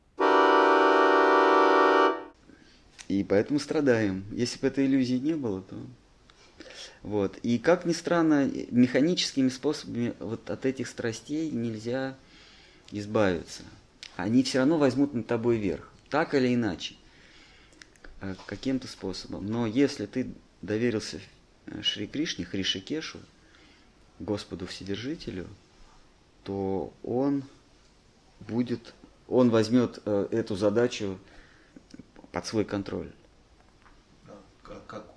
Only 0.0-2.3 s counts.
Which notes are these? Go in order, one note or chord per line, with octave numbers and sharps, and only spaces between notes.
D4 E4 F#4 G4 A#4 B4